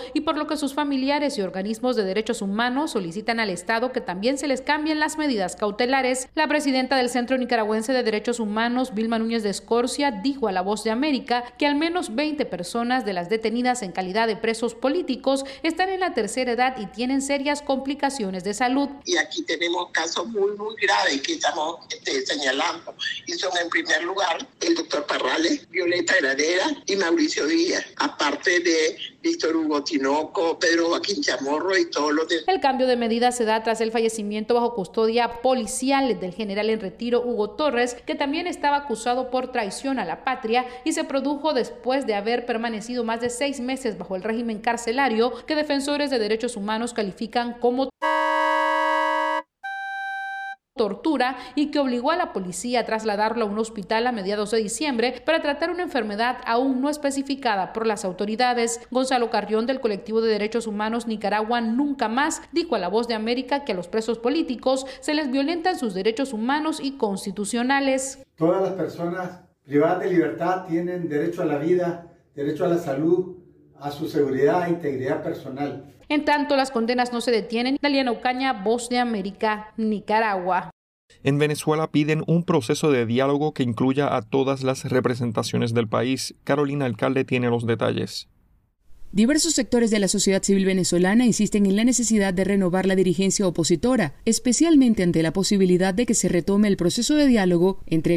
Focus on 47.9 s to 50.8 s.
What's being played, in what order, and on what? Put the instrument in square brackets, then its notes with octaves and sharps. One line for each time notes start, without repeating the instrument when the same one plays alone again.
[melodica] D#4 C#5 B5
G5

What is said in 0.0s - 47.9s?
y por lo que sus familiares y organismos de derechos humanos solicitan al Estado que también se les cambien las medidas cautelares. La presidenta del Centro Nicaragüense de Derechos Humanos, Vilma Núñez de Escorcia, dijo a la voz de América que al menos 20 personas de las detenidas en calidad de presos políticos están en la tercera edad y tienen serias complicaciones de salud. Y aquí tenemos casos muy, muy graves que estamos este, señalando. Y son en primer lugar el doctor Parrales, Violeta Heradera y Mauricio Díaz, aparte de Víctor Hugo Tinoco, Pedro Joaquín Chamorro y todos los de... El cambio de medida se da tras el fallecimiento bajo custodia policial del general en retiro Hugo Torres, que también estaba acusado por traición a la patria y se produjo después de haber permanecido más de seis meses bajo el régimen carcelario que defensores de derechos humanos califican como